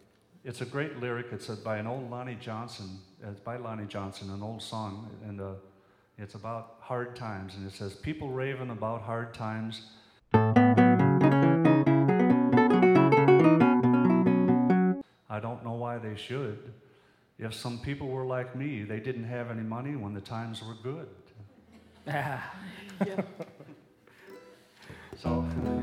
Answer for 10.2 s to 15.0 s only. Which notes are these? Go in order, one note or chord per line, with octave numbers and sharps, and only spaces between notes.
A2 A4
A2 B3
F#3 B3
C#3
C#3 D#4
C#4
E3
C#3 D#4
C#3 E4
F#3 G#4
B3
B2 C#4
B2 A4
F#3 G#4
F#4
C#3 E4
C#3 A4
F#4
E3 D#4
B2 C#4
B2
C#4
F#3
E4
B2 C#4
B2
F#3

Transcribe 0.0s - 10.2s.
it's a great lyric. It's a, by an old Lonnie Johnson. It's by Lonnie Johnson, an old song. And uh, it's about hard times. And it says, People raving about hard times.